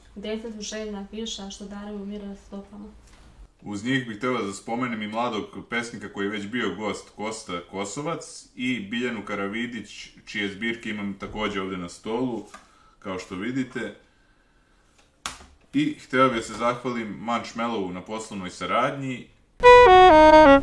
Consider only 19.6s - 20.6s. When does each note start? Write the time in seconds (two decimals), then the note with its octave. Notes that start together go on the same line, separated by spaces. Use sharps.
19.64 B4
19.87 F#4
20.10 D#4
20.32 D#4
20.46 C#4